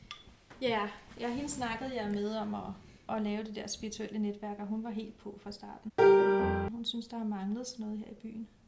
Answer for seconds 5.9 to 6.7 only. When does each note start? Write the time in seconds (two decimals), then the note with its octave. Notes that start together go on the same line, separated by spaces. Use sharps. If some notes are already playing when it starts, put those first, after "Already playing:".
5.98 G3 G4 A#4
6.20 G3
6.39 F2